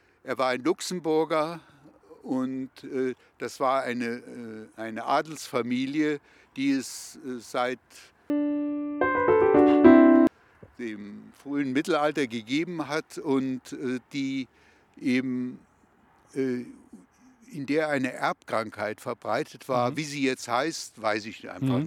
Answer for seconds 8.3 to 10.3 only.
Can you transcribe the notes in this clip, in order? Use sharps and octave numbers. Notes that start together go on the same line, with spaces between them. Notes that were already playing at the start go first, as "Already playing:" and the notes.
Already playing: D4
C5
B4
A4
G4
D4 F#4
C4 E4